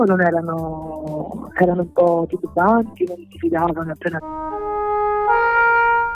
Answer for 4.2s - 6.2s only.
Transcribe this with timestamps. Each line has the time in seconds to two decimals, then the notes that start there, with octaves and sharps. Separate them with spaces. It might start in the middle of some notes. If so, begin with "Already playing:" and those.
Already playing: D#4
4.51 G#4
5.28 A#4